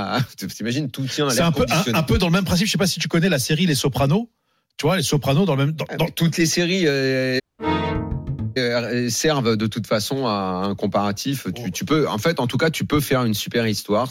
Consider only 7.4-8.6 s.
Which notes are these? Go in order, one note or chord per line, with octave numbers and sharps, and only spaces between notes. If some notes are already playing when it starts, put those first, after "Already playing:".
F2 D#3 A3 D#4
A#2
C3
C3
A2